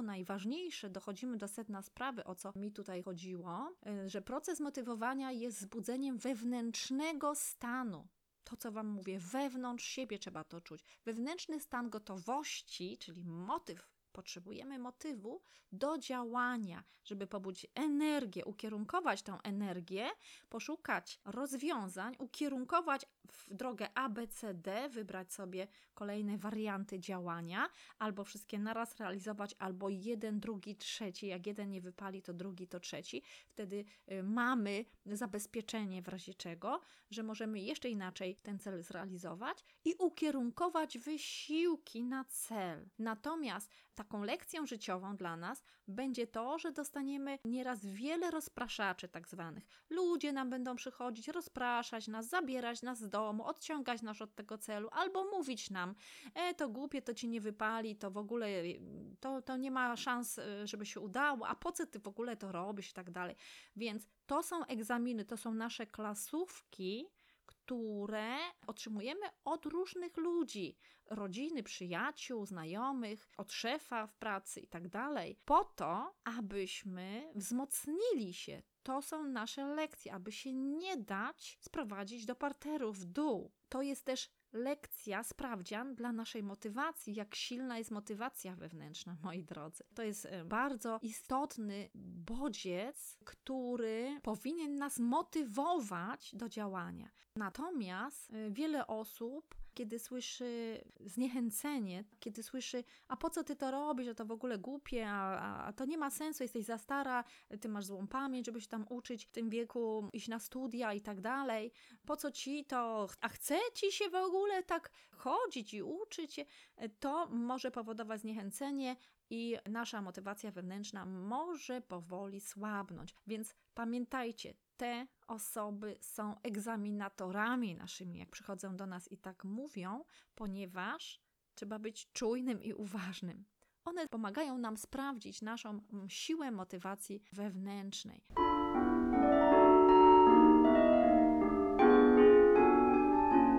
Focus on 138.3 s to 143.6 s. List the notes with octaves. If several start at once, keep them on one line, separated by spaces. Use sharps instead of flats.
D4 F4 A4 B5
B3 E4 G4 G5
A3 C#4 E4 A4 F#5
D5
E5
A#5
D4 F#4 A4
D4 F#4 A4 A#5
A#3 D#4 G4
B3 E4 A4 E5
D#5
E5
F5
A#3 D#4 G4
A3 D4 G4
B3 D4 F4 G#4 G5
C4 F4 G#4
B3 D4 F#4 A4 G#5
G5
D4 G4 G#5
A5
A#3 C#4 F4 G#5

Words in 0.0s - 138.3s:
Najważniejsze, dochodzimy do sedna sprawy, o co mi tutaj chodziło, y, że proces motywowania jest zbudzeniem wewnętrznego stanu. To, co Wam mówię, wewnątrz siebie trzeba to czuć. Wewnętrzny stan gotowości, czyli motyw Potrzebujemy motywu do działania, żeby pobudzić energię, ukierunkować tę energię, poszukać rozwiązań, ukierunkować w drogę A, B, C, D, wybrać sobie kolejne warianty działania, albo wszystkie naraz realizować, albo jeden, drugi, trzeci. Jak jeden nie wypali, to drugi, to trzeci. Wtedy y, mamy zabezpieczenie w razie czego, że możemy jeszcze inaczej ten cel zrealizować i ukierunkować wysiłki na cel. Natomiast taką lekcją życiową dla nas będzie to, że dostaniemy nieraz wiele rozpraszaczy, tak zwanych. Ludzie nam będą przychodzić, rozpraszać nas, zabierać nas domu, odciągać nas od tego celu, albo mówić nam, e, to głupie, to ci nie wypali, to w ogóle to, to nie ma szans, e, żeby się udało, a po co ty w ogóle to robisz i tak dalej. Więc to są egzaminy, to są nasze klasówki, które otrzymujemy od różnych ludzi, rodziny, przyjaciół, znajomych, od szefa w pracy i tak dalej, po to, abyśmy wzmocnili się. To są nasze lekcje, aby się nie dać sprowadzić do parteru w dół. To jest też lekcja, sprawdzian dla naszej motywacji, jak silna jest motywacja wewnętrzna, moi drodzy. To jest e, bardzo istotny bodziec, który powinien nas motywować do działania. Natomiast e, wiele osób kiedy słyszy zniechęcenie, kiedy słyszy, a po co ty to robisz, że to w ogóle głupie, a, a to nie ma sensu, jesteś za stara, ty masz złą pamięć, żeby się tam uczyć w tym wieku, iść na studia i tak dalej. Po co ci to, a chce ci się w ogóle tak chodzić i uczyć to może powodować zniechęcenie i nasza motywacja wewnętrzna może powoli słabnąć. Więc pamiętajcie, te osoby są egzaminatorami naszymi, jak przychodzą do nas i tak mówią, ponieważ trzeba być czujnym i uważnym. One pomagają nam sprawdzić naszą mm, siłę motywacji wewnętrznej.